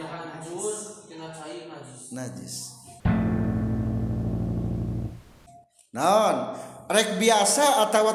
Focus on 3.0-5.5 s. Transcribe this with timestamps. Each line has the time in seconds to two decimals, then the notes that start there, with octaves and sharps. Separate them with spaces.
3.05 A#1 F2 G#2 A3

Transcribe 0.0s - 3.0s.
hancur tina cai najis. Najis.